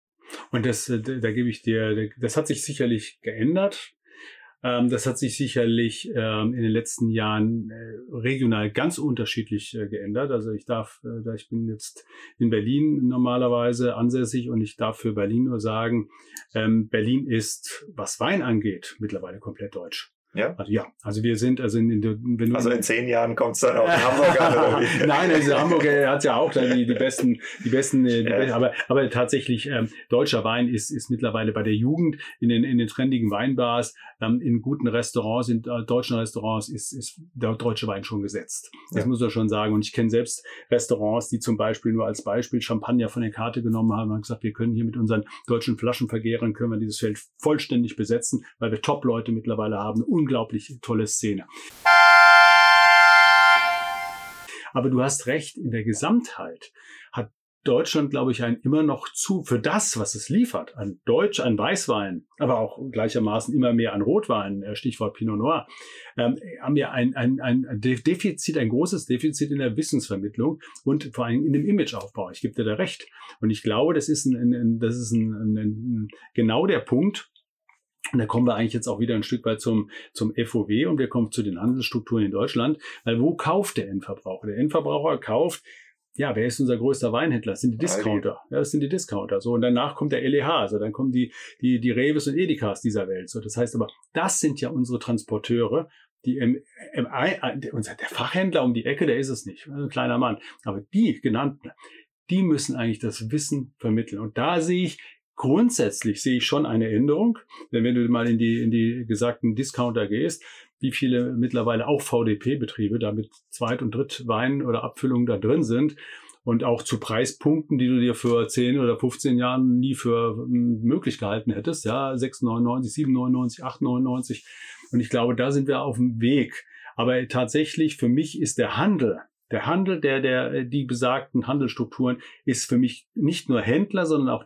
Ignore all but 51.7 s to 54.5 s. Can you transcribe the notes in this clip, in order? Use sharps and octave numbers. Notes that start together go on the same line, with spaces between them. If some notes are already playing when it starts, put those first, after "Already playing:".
F5 G5 A5 C6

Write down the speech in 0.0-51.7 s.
Und das, äh, da gebe ich dir, das hat sich sicherlich geändert. Ähm, das hat sich sicherlich ähm, in den letzten Jahren äh, regional ganz unterschiedlich äh, geändert. Also ich darf, äh, ich bin jetzt in Berlin normalerweise ansässig und ich darf für Berlin nur sagen, ähm, Berlin ist, was Wein angeht, mittlerweile komplett deutsch. Ja? Also ja, also wir sind, also in, in, wenn du Also in zehn Jahren kommt es dann auch in Hamburg an, oder wie? Nein, also Hamburg äh, hat ja auch dann die, die besten, die besten, äh, die ja. besten aber, aber tatsächlich, ähm, deutscher Wein ist, ist mittlerweile bei der Jugend in den, in den trendigen Weinbars, ähm, in guten Restaurants, in äh, deutschen Restaurants ist, ist der deutsche Wein schon gesetzt. Das ja. muss man schon sagen. Und ich kenne selbst Restaurants, die zum Beispiel nur als Beispiel Champagner von der Karte genommen haben und gesagt, wir können hier mit unseren deutschen Flaschenvergehrern können wir dieses Feld vollständig besetzen, weil wir Top-Leute mittlerweile haben, unglaublich tolle Szene.